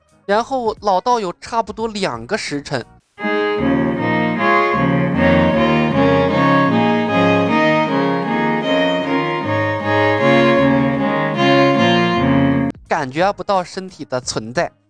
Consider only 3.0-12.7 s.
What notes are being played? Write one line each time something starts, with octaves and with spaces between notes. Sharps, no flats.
G#3 D#4 G#4
D#2 C#3 F3 C#4
A#2 F3 A#3 D#4
G#3 F4 G#4 C#5
D#2 C#3 F3
F2 D#3 A#3 D#4 C#5
D#2 D#3 A#3 F4
F2 C#3 G#3 C#4 A#4
C#3 F3 G#3 D#4 C#5
A#2 A#3 D#4 G#4
G#2 F3 C#4 G#4 D#5
D#3 A#3 D#4 A#4 D#5
C#3 F3 G#3 C#4 A#4
F2 D#3 A#3 D#4 G#4
F2 F3 C#4 A#4 D#5
D#3 C#4 F4 A#4
G#2 G#3 D#4 C#5
G#2 G#3 D#4 G#4 C#5
C#3 A#3 F4 C#5
D#2 C#3 A#3 C#4
D#3 G#3 C#4
C#3 G#3 F4 C#5
A#2 F3 A#3 F4
F2 C#3 A#3